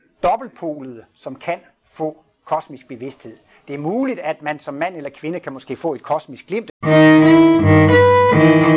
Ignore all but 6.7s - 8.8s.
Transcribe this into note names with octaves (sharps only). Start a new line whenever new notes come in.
D#3 D#4
E4
G2 D#3
B4
D#3 E3